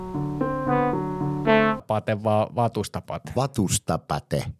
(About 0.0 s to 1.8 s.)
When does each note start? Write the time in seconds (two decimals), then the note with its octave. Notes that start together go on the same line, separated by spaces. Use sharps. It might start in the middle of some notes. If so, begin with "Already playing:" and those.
Already playing: F#3
0.14 D3
0.41 C4
0.67 D3 B3
0.93 F#3
1.21 D3
1.47 A3 C4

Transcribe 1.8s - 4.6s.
pate, vaan Vatusta pate. Vatustapäte.